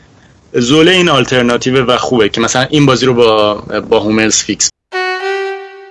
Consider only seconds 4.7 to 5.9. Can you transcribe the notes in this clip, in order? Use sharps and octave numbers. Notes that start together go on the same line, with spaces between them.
F#4
G4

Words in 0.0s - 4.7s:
زوله این آلترناتیو و خوبه که مثلا این بازی رو با با هوملز fix